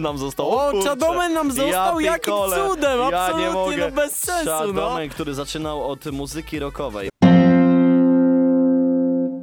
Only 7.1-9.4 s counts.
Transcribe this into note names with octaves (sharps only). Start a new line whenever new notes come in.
F3 C4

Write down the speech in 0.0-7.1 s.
nam został! O, kurczę. Czadomen nam został, ja jakim cudem, ja absolutnie, nie mogę. no bez sensu, no. Czadomen, który zaczynał od muzyki rockowej.